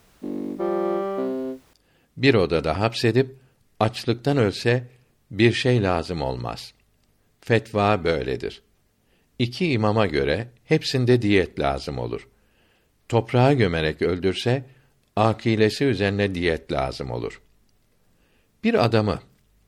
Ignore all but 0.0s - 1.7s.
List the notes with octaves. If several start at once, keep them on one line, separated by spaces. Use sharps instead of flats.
G1
F3 G3
C3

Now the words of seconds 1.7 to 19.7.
Bir odada hapsedip açlıktan ölse bir şey lazım olmaz. Fetva böyledir. İki imama göre hepsinde diyet lazım olur. Toprağa gömerek öldürse akilesi üzerine diyet lazım olur. Bir adamı